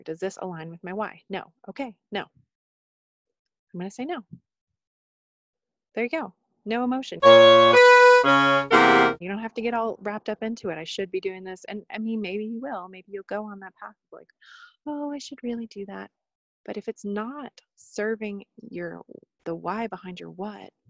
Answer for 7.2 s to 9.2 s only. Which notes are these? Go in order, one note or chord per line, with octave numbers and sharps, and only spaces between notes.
A#2 C#5
B4
C#3 C#4
E2 C3 A#3 G4 A#4 F#5